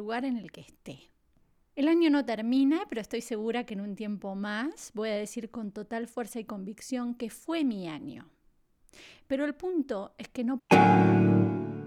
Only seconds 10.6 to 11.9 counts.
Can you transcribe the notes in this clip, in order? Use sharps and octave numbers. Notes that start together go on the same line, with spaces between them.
A2 D3 F#3 A#3 C#4 G#5